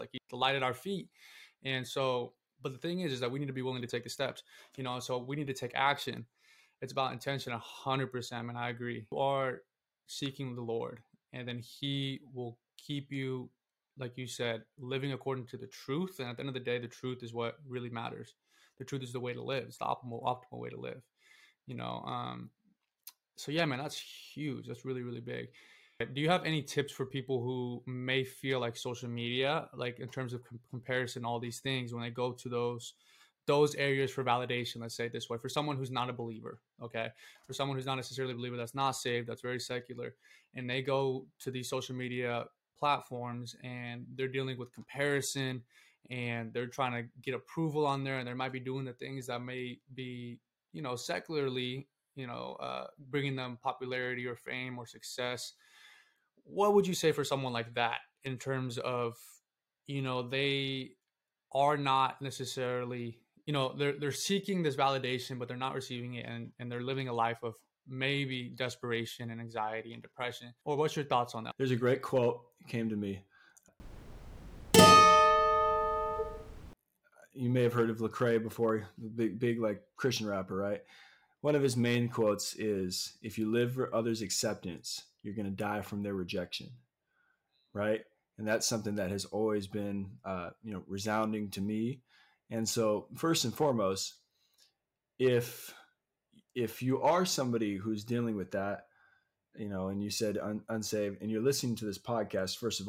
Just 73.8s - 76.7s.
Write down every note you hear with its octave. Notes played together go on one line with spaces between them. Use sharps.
A4 D#5